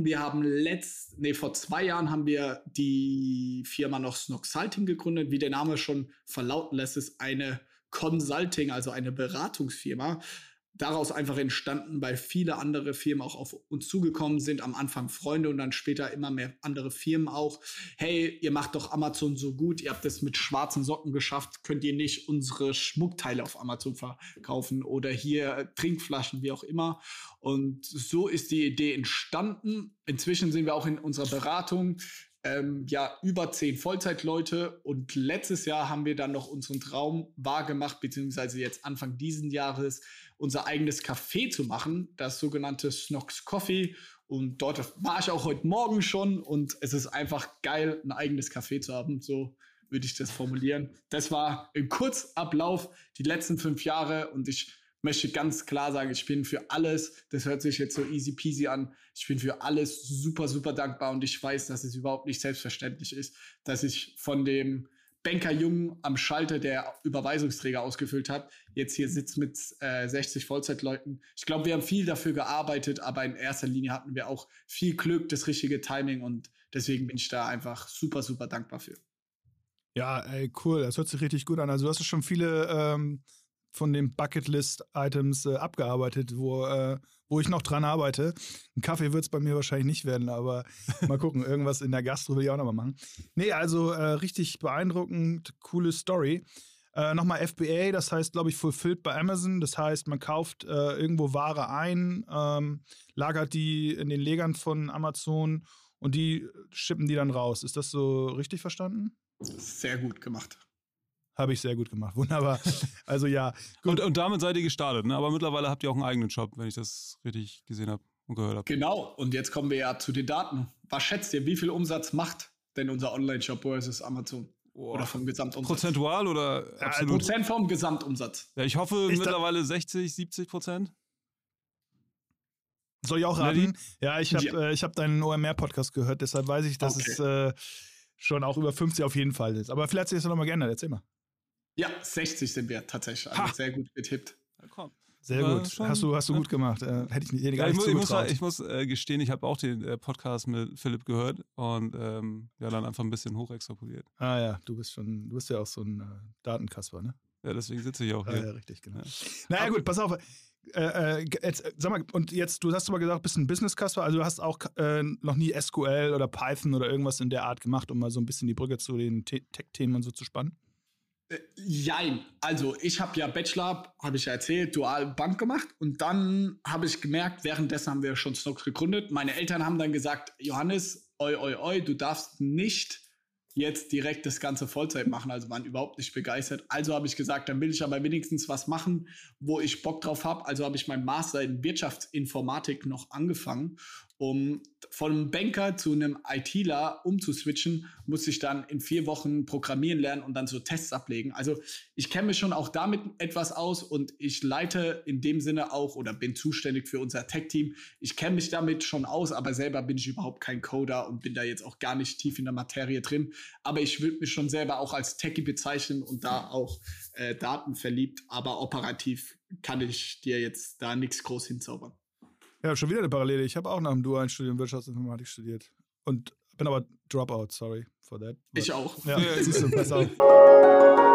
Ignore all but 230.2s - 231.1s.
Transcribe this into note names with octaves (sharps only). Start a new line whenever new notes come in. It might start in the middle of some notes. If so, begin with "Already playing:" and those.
Already playing: F#3 C#4 G#4 A#4 C#5 F#5
D#5
G#5
F#5
C#5
A#4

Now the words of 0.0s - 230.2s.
Wir haben letzt, nee, vor zwei Jahren haben wir die Firma noch Snoxalting gegründet. Wie der Name schon verlauten lässt, ist eine Consulting, also eine Beratungsfirma, daraus einfach entstanden, weil viele andere Firmen auch auf uns zugekommen sind. Am Anfang Freunde und dann später immer mehr andere Firmen auch. Hey, ihr macht doch Amazon so gut, ihr habt es mit schwarzen Socken geschafft, könnt ihr nicht unsere Schmuckteile auf Amazon verkaufen oder hier Trinkflaschen, wie auch immer. Und so ist die Idee entstanden. Inzwischen sind wir auch in unserer Beratung ähm, ja über zehn Vollzeitleute und letztes Jahr haben wir dann noch unseren Traum wahrgemacht, beziehungsweise jetzt Anfang diesen Jahres unser eigenes Café zu machen, das sogenannte Snox Coffee. Und dort war ich auch heute Morgen schon und es ist einfach geil, ein eigenes Café zu haben. So würde ich das formulieren. Das war im Kurzablauf die letzten fünf Jahre und ich möchte ganz klar sagen, ich bin für alles, das hört sich jetzt so easy peasy an, ich bin für alles super, super dankbar und ich weiß, dass es überhaupt nicht selbstverständlich ist, dass ich von dem Banker Jung am Schalter, der Überweisungsträger ausgefüllt hat, jetzt hier sitzt mit äh, 60 Vollzeitleuten. Ich glaube, wir haben viel dafür gearbeitet, aber in erster Linie hatten wir auch viel Glück, das richtige Timing und deswegen bin ich da einfach super, super dankbar für. Ja, ey, cool. Das hört sich richtig gut an. Also du hast schon viele ähm, von den Bucketlist-Items äh, abgearbeitet, wo, äh, wo ich noch dran arbeite. Ein Kaffee wird es bei mir wahrscheinlich nicht werden, aber mal gucken, irgendwas in der Gastro will ich auch nochmal machen. Nee, also äh, richtig beeindruckend, coole Story. Äh, nochmal FBA, das heißt, glaube ich, fulfilled bei Amazon. Das heißt, man kauft äh, irgendwo Ware ein, ähm, lagert die in den Legern von Amazon und die schippen die dann raus. Ist das so richtig verstanden? Sehr gut gemacht. Habe ich sehr gut gemacht. Wunderbar. Also ja. Und, und, damit seid ihr gestartet, ne? Aber mittlerweile habt ihr auch einen eigenen Shop, wenn ich das richtig gesehen habe und gehört habe. Genau. Und jetzt kommen wir ja zu den Daten. Was schätzt ihr, wie viel Umsatz macht denn unser Online-Shop versus Amazon? Oh. Oder vom Gesamtumsatz? Prozentual oder absolut? Prozent vom Gesamtumsatz. Ja, ich hoffe ist mittlerweile 60, 70 Prozent. Soll ich auch raten? Ja, ich habe ja. äh, hab deinen OMR-Podcast gehört, deshalb weiß ich, dass okay. es äh, schon auch über 50 auf jeden Fall ist. Aber vielleicht hat sich das noch mal geändert. Erzähl mal. Ja, 60 sind wir tatsächlich. Also sehr gut getippt. Ja, komm. Sehr War gut. Hast du, hast du gut gemacht. Äh, hätte ich, hätte gar ja, nicht ich, muss, ich muss, äh, gestehen, ich habe auch den äh, Podcast mit Philipp gehört und ähm, ja, dann einfach ein bisschen hochextrapoliert. Ah ja, du bist schon, du bist ja auch so ein äh, Datenkasper, ne? Ja, deswegen sitze ich auch hier. Ah, ja, richtig, genau. Ja. Naja, gut, pass auf. Äh, äh, jetzt, sag mal, und jetzt, du hast aber gesagt, bist ein Business-Kasper, also du hast auch äh, noch nie SQL oder Python oder irgendwas in der Art gemacht, um mal so ein bisschen die Brücke zu den Tech-Themen und so zu spannen? Äh, jein. Also ich habe ja Bachelor, habe ich ja erzählt, dual Bank gemacht und dann habe ich gemerkt, währenddessen haben wir schon Snooks gegründet. Meine Eltern haben dann gesagt, Johannes, oi, oi, oi, du darfst nicht jetzt direkt das ganze Vollzeit machen, also waren überhaupt nicht begeistert. Also habe ich gesagt, dann will ich aber wenigstens was machen, wo ich Bock drauf habe. Also habe ich meinen Master in Wirtschaftsinformatik noch angefangen um von einem Banker zu einem ITler umzuswitchen, musste ich dann in vier Wochen programmieren lernen und dann so Tests ablegen. Also ich kenne mich schon auch damit etwas aus und ich leite in dem Sinne auch oder bin zuständig für unser Tech-Team. Ich kenne mich damit schon aus, aber selber bin ich überhaupt kein Coder und bin da jetzt auch gar nicht tief in der Materie drin. Aber ich würde mich schon selber auch als Techie bezeichnen und da auch äh, Daten verliebt. Aber operativ kann ich dir jetzt da nichts groß hinzaubern. Ja, schon wieder eine Parallele. Ich habe auch nach dem dualen Studium Wirtschaftsinformatik studiert. Und bin aber Dropout, sorry for that. Ich auch. Ja, siehst du, pass auf.